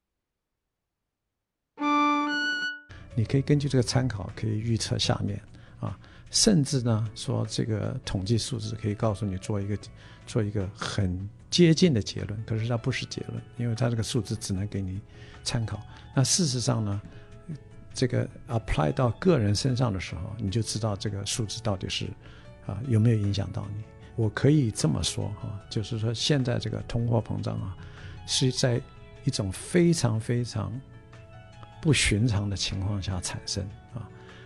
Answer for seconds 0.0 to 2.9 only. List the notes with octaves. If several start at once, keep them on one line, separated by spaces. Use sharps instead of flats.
D4 D6
F#6